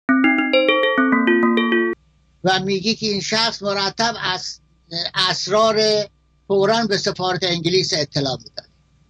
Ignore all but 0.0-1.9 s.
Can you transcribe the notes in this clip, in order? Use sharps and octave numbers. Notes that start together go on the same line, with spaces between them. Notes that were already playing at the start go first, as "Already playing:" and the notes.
C4
D#4
D#4
C5
A4
A4
C4
A#3
F4
A#3
A4
F4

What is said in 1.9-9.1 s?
و میگی که این شخص مرتب از اسرار فورا به سفارت انگلیس اطلاع می‌داد.